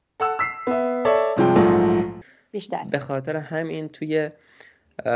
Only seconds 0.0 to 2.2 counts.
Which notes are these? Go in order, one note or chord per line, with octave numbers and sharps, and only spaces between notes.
A4 F#5 E6
E6 B6 C7
B3 E5
A4 C#5 D5 E5
G2 C3 F3 G#3 G5
A#1 G#2 F3 F#3 A3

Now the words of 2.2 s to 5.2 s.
بیشتر به خاطر همین توی